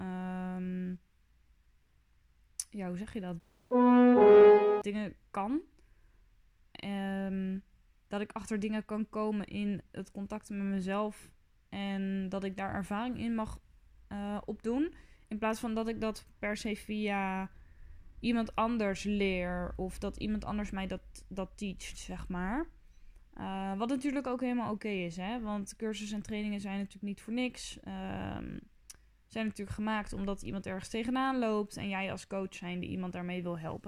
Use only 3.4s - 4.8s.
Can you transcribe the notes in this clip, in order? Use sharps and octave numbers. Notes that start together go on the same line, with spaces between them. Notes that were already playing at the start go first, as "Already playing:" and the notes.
B3 B4
C3 G3 G#3 G#4